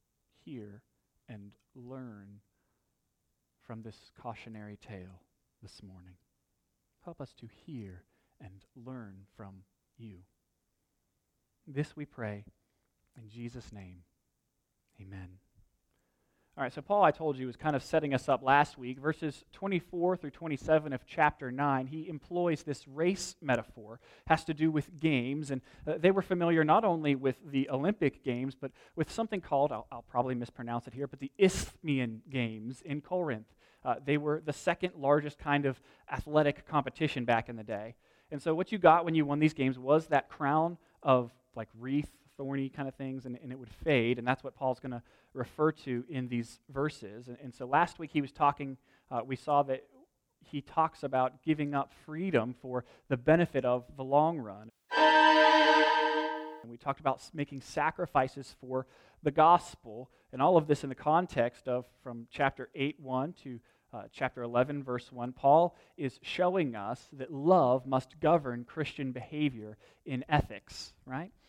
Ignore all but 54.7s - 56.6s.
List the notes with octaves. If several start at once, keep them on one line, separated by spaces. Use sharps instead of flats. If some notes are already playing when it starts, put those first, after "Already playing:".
D#4 A#4 A5 B5 G6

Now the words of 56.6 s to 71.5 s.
And we talked about making sacrifices for the gospel. And all of this in the context of from chapter 8 1 to uh, chapter 11, verse 1. Paul is showing us that love must govern Christian behavior in ethics, right?